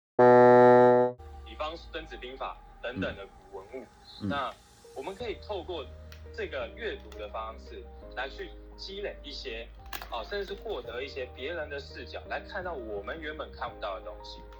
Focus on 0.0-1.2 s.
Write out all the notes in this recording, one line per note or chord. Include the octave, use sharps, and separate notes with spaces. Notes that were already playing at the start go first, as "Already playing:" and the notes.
B2